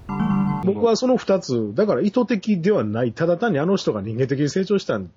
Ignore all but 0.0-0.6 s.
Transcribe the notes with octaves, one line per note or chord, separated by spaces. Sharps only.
D3 G3
E3 A3
D3 G3
D3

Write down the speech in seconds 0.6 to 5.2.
あ僕はその二つ、だから意図的ではない、ただ単にあの人が人間的に成長した